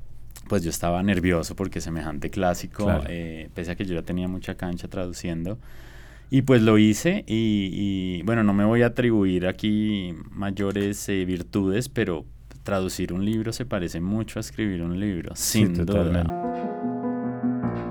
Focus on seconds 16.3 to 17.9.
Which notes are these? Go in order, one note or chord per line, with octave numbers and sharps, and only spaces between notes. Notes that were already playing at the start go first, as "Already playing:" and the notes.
Already playing: F3
B3
G#3
B2
B3
B2
B2
A#1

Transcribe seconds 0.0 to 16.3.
pues yo estaba nervioso porque semejante clásico, eh, pese a que yo ya tenía mucha cancha traduciendo. Y pues lo hice y, bueno, no me voy a atribuir aquí mayores eh, virtudes, pero traducir un libro se parece mucho a escribir un libro, sin duda.